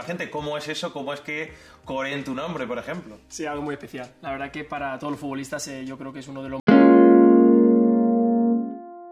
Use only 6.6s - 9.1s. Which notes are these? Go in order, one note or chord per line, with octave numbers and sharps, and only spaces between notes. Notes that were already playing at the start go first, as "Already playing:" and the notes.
G#3 A#3 C#4 F4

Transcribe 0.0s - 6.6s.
gente. ¿Cómo es eso? ¿Cómo es que coreen tu nombre, por ejemplo? Sí, algo muy especial. La verdad que para todos los futbolistas eh, yo creo que es uno de los